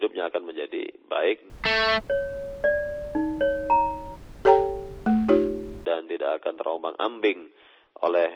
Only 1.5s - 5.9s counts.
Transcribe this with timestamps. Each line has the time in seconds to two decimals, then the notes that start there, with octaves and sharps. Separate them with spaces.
1.65 A3
2.10 C#5
2.64 D5
3.15 D#4
3.41 C#5
3.70 A#5
4.45 G4 A4 C#5 G5 A#5
5.06 A3
5.29 D#4 F4 G4 C#5